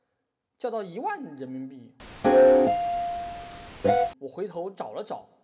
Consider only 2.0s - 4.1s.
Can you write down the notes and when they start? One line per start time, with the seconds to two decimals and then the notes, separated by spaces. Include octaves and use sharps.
2.24 A#3 C4 D4 F#4 G#4 C5
2.67 F5
3.84 B4 C#5 D#5 F5 F#5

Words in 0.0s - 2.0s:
叫到一万人民币。